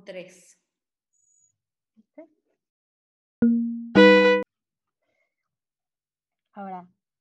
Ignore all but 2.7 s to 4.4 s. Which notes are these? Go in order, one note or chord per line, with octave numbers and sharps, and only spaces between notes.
A#3
G3 D#4 B4